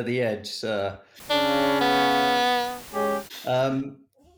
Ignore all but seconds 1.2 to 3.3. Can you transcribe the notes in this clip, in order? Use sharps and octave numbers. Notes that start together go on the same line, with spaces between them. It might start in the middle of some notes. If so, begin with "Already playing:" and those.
C#3 C#4 D4
B3
G#3 C#4 G4